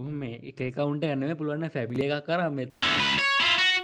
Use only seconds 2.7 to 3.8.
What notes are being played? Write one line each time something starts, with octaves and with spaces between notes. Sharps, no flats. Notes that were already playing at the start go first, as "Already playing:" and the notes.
E2 D3
C#2 B4
C#5
E4 F4
F#4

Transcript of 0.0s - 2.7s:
මේ එක කවුන්ට ගන්න පුළුවන්න ෆැබිල එකක් කර මේ